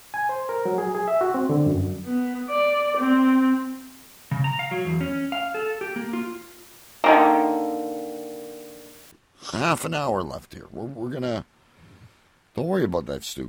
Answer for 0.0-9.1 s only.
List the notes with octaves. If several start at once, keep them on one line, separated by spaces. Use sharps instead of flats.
G#5
C5
A#4
F#3
G#4
G#4
E5
F#4
C4
D3
F#2
B3
D5
C4
C#3
A#5
F5
F#3
E2
C#4
F5
A4
G4
A#3
F4
D3 D#3 A#3